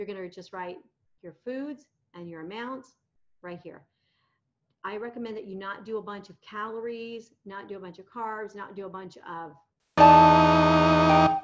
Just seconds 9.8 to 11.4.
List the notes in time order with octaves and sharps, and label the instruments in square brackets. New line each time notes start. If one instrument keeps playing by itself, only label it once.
[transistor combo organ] E2 D#4 [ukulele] D5 A5
[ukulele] G5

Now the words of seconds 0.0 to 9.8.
going to just write your foods and your amounts right here. I recommend that you not do a bunch of calories, not do a bunch of carbs, not do a bunch of